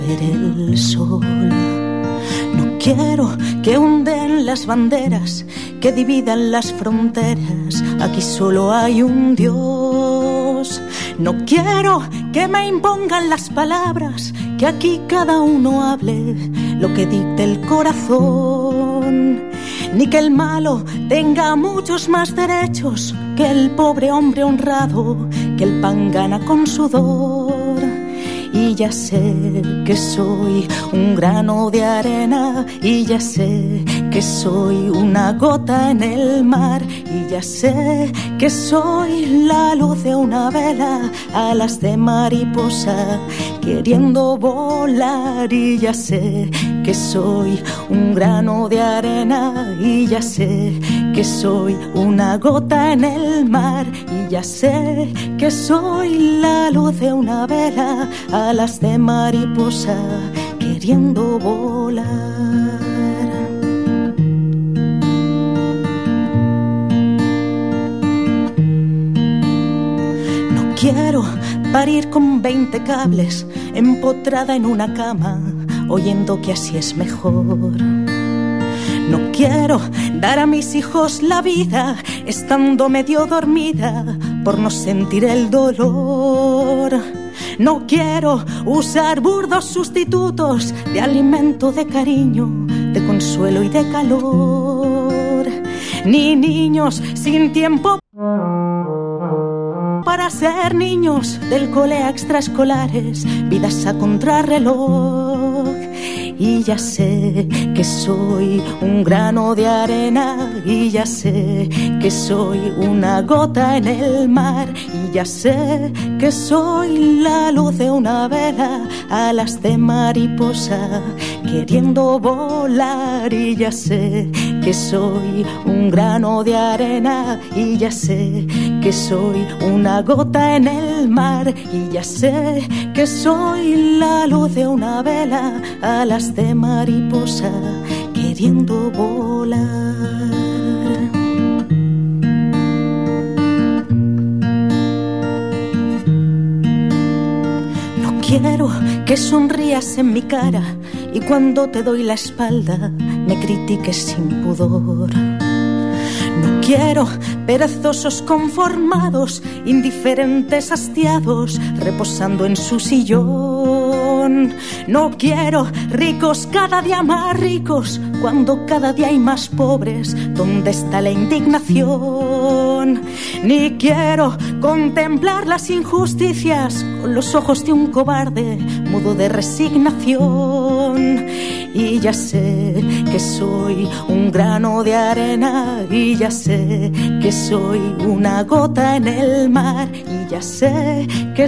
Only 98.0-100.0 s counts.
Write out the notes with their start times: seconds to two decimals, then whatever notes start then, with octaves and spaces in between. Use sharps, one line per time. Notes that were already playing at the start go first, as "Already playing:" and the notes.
98.16 G#3
98.39 F3
98.84 D#3
99.19 F3
99.29 D#3
99.73 F3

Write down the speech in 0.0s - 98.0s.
ver el sol. No quiero que hunden las banderas, que dividan las fronteras. Aquí solo hay un Dios. No quiero que me impongan las palabras, que aquí cada uno hable lo que dicte el corazón. ni que el malo tenga muchos más derechos que el pobre hombre honrado, que el pan gana con sudor y ya sé que soy un grano de arena y ya sé que soy una gota en el mar y ya sé que soy la luz de una vela, alas de mariposa queriendo volar y ya sé que soy un grano de arena y ya sé que soy una gota en el mar y ya sé que soy la luz de una vela, alas de mariposa queriendo volar. No quiero parir con 20 cables, empotrada en una cama, oyendo que así es mejor. No quiero dar a mis hijos la vida estando medio dormida por no sentir el dolor. No quiero usar burdos sustitutos de alimento, de cariño, de consuelo y de calor. Ni niños sin tiempo